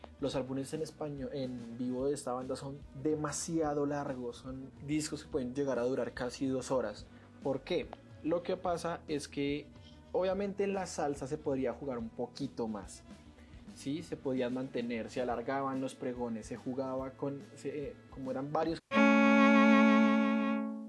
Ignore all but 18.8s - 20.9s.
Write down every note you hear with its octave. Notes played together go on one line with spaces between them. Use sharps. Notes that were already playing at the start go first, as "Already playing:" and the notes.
A3 C#4